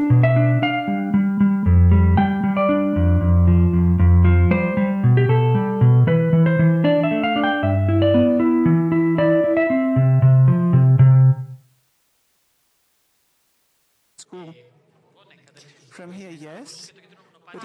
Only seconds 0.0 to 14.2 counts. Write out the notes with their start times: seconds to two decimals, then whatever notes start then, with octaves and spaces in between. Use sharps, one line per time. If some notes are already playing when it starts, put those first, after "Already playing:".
Already playing: D4
0.10 B2
0.23 E5
0.36 D4
0.62 D4 F5
0.88 G3
1.14 G3
1.40 G3
1.66 F2
1.92 G3
2.17 G3 G5
2.44 G3
2.57 D5
2.69 D4
2.96 F2
3.21 F2
3.48 F3
3.73 F2
4.00 F2
4.25 F3
4.51 G3 C5
4.77 G3
5.04 B2
5.17 G4
5.29 B2 A4
5.55 G3
5.81 B2
6.07 E3 B4
6.33 E3
6.46 C5
6.59 E3
6.84 D4 D5
7.04 E5
7.11 A3
7.24 F5
7.36 D4
7.44 G5
7.63 G2 E5
7.89 E4
8.02 D5
8.14 B3
8.40 E4
8.66 E3
8.92 E4
9.18 E4 D5
9.44 E4
9.57 E5
9.70 C4
9.96 C3
10.22 C3
10.48 F3
10.73 C3
10.99 C3